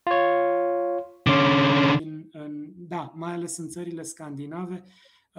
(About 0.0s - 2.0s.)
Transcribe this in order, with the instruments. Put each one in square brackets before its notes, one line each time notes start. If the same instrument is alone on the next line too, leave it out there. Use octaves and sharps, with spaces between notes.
[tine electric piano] F4 C#5
[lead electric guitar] D3 C#4 [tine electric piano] C6 D6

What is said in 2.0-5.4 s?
în, în da, mai ales în țările scandinave, uh, Uh,